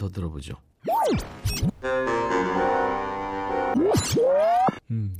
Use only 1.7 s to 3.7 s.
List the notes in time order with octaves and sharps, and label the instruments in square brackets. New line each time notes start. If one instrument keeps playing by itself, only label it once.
[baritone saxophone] C3
A#2
F#2
F#2
[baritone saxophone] G2 [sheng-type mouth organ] C4 F#4 A#4
[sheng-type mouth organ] C4 F#4 A#4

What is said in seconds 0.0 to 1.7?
더 들어보죠.